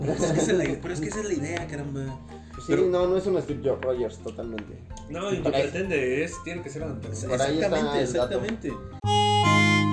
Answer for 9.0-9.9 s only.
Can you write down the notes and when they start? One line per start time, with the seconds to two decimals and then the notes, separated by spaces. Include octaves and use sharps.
9.04 G#2 G#4
9.44 D#3 G#3 D#4 F4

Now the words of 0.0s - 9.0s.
Pero es que esa es la- pero es que esa es la idea, caramba. Sí, Pero- no, no es un Steve Jobs Rogers totalmente. No, y ahí. pretende es, tiene que ser está Exactamente, exactamente.